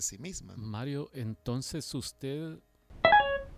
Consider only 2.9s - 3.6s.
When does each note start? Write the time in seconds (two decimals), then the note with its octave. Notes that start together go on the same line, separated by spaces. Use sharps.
3.05 E5
3.12 G#5
3.20 C#5